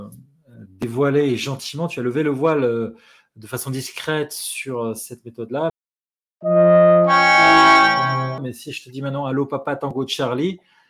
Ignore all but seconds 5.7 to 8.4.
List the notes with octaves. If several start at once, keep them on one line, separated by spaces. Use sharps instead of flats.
F3 D#5
C#4 C#5 G5
A1 E3 E4
C3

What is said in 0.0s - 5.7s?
dévoilé gentiment, tu as levé le voile de façon discrète sur euh, cette méthode-là.